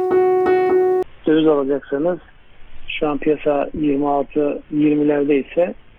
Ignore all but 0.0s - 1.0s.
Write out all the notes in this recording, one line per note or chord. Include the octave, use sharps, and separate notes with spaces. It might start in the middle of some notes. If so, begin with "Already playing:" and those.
Already playing: F#4
F#4
F#4
F#4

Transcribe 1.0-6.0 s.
döviz alacaksanız şu an piyasa 26 20'lerde ise